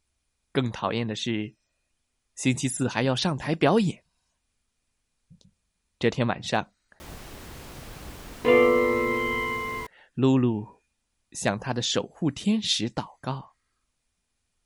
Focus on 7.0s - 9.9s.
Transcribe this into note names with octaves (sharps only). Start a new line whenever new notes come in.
A#2 B3 F4 A4 D5 F5 B5 C6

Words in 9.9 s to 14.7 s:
露露向他的守护天使祷告